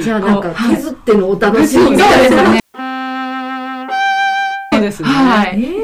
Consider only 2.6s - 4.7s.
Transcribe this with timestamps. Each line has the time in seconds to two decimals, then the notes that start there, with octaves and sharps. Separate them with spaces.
2.76 C4
3.90 G5